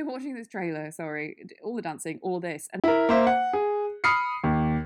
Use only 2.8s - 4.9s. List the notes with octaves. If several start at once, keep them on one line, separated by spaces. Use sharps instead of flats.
E4 A#4
A#3 C5 E5
F#5
G#4
B5 D#6 F6 C7 C#7
D#2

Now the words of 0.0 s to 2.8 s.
watching this trailer, sorry, all the dancing, all this, and